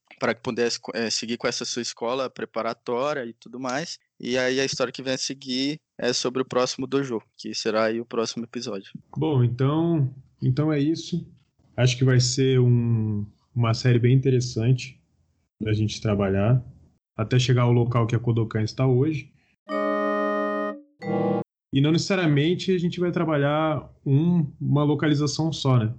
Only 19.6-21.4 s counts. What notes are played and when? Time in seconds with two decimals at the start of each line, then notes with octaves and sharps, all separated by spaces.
19.69 G#3 D4 C#5 D#5
21.02 A#2 D#3 E3 G3 B4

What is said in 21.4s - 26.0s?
E não necessariamente a gente vai trabalhar um, uma localização só, né?